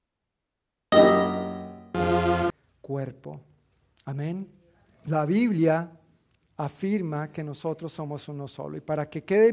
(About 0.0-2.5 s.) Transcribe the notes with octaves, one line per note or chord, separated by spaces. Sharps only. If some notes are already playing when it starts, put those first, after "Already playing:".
F#2 A#3 E4 G4 D#5 E6
F2 F3 G#4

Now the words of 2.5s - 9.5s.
cuerpo. Amén. La Biblia afirma que nosotros somos uno solo. Y para que quede